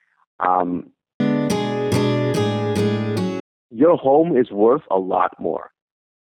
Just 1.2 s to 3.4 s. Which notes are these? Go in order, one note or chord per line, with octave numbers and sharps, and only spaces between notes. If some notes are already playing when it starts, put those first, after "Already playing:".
Already playing: D3 G#3 B3 D4
B2 G#3 D4 G#4
B2 G#3 D4 G#4
A2 G#3 D4 G#4
A2 G#3 D4 G#4
F#3 C#4 F#4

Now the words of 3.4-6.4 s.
your home is worth a lot more.